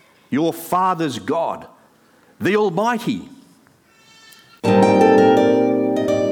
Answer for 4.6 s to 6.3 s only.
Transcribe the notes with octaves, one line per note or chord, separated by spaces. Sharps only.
A#2 G3 C4 D#4 A5
G5
A4
A#4
D5
D#5
D5